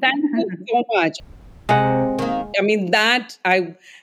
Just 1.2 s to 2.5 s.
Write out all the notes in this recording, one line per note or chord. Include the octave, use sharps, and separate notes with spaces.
C3 G#3 F#5
D#3 A#3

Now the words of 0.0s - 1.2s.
Thank you so much.